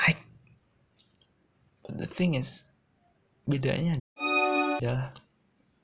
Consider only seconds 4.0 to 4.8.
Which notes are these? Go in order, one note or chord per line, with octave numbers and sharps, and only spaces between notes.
D4 F#4 D#6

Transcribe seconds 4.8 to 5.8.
adalah